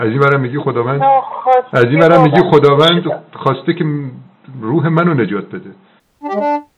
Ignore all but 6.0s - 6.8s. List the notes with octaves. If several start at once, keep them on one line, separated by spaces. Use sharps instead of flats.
D4
G4
G#3
D4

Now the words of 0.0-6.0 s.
از این ورم میگی خداوند از این ورم میگی خداوند خواسته که روح منو نجات بده.